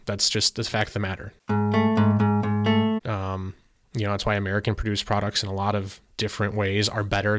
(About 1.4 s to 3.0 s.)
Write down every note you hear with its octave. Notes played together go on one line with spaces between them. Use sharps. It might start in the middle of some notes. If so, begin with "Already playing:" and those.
G#2
A3
G#2
G#2
G#2
A3